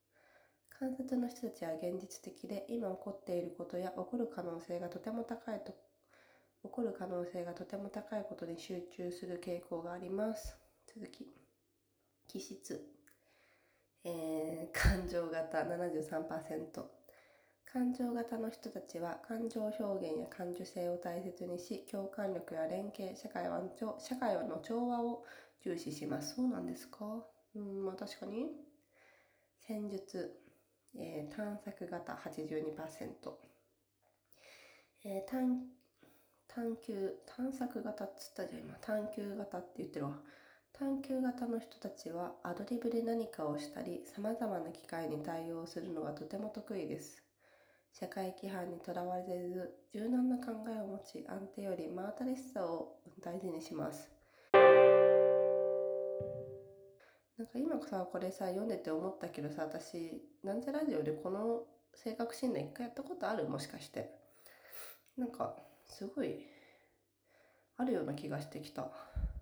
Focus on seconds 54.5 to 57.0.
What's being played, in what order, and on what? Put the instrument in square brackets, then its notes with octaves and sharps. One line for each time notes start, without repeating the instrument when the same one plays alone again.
[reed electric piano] G4 C5 D5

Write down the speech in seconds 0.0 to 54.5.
観察の人たちは現実的で今起こっていることや起こる可能性がとても高いと起こる可能性がとても高いことに集中する傾向があります。続き。気質。えー、感情型73%。感情型の人たちは感情表現や感受性を大切にし、共感力や連携、社会は社会の調和を重視します。そうなんですか？うん、まあ確かに。戦術。えー、探索型82%、えー、探探求探索型っつったじゃん今探求型って言ってるわ探求型の人たちはアドリブで何かをしたり様々な機会に対応するのがとても得意です社会規範にとらわれず柔軟な考えを持ち安定より真新しさを大事にします